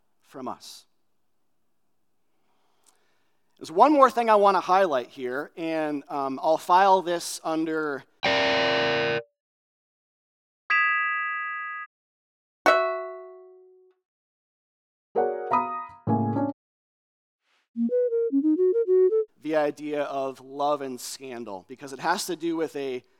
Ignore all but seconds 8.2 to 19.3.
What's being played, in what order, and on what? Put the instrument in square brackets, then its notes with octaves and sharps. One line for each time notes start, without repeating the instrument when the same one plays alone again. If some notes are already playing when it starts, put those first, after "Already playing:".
[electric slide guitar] A#4 D5 G5
[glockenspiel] D#6 G#6 B6 D7 E7 F7
[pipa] F#4 E5
[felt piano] F#4 G#4 A#4 C#5 D5 F#5
F5 A#5 B5 D#6
A2 C#3 G#3 A#3 A#4 G#5
C#4 D4
[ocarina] A#3
B4
A#4
C#4
D#4
F#4
A#4
F#4
A4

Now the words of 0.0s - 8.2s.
from us. There's one more thing I want to highlight here, and um, I'll file this under